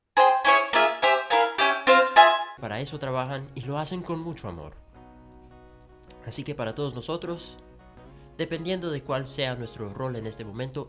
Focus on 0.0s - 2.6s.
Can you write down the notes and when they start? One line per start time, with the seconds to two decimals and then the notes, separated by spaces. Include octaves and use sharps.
0.17 G#4 C5 G5
0.44 C#4 E4 G#4 C#5
0.73 A#3 F4 G#4 E5
1.02 G4 C5 E5 G#5
1.30 E4 A#4 F5 G#5
1.58 C#4 E4 G4
1.87 C4 F4 C5 F5
2.16 F4 G#4 E5 G#5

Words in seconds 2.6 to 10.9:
para eso trabajan y lo hacen con mucho amor. Así que para todos nosotros, dependiendo de cuál sea nuestro rol en este momento